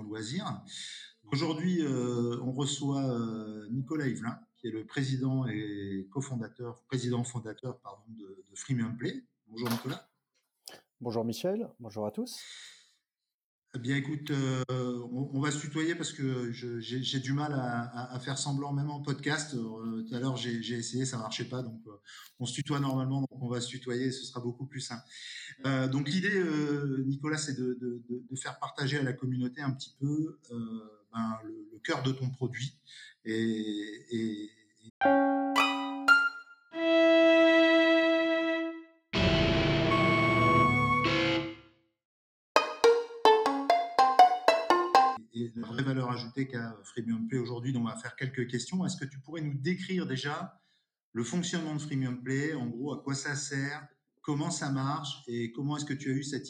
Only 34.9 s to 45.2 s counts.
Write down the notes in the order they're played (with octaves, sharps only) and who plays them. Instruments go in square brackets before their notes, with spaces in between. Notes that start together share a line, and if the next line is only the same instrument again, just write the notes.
[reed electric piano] C#4 F5 G5
[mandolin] B5 D6 D#6
F6
[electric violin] E4 E5
[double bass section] F1 D2 F#3 [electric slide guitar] A#2 G3 E4
[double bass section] D#3 F#3
[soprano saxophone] C#6
[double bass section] D2 A2 B3
[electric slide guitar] E4 C5
[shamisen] D#5
A#4
A4
C#4
F5
C4
F#5
E5
F4
C4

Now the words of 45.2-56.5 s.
la vraie valeur ajoutée qu'a Freemium Play aujourd'hui. Donc, on va faire quelques questions. Est-ce que tu pourrais nous décrire déjà le fonctionnement de Freemium Play, en gros, à quoi ça sert, comment ça marche et comment est-ce que tu as eu cette